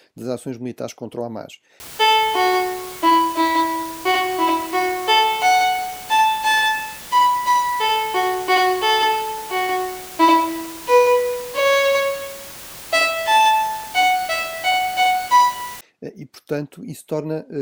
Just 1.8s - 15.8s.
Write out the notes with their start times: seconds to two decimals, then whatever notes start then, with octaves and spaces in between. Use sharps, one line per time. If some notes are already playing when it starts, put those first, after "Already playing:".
2.00 A4
2.35 F#4
3.03 E4
3.36 E4
4.05 F#4
4.39 E4
4.73 F#4
5.08 A4
5.42 F#5
6.10 A5
6.44 A5
7.12 B5
7.46 B5
7.80 A4
8.14 F#4
8.48 F#4
8.82 A4
9.51 F#4
10.19 E4
10.88 B4
11.56 C#5
12.93 E5
13.27 A5
13.95 F#5
14.29 E5
14.64 F#5
14.97 F#5
15.31 B5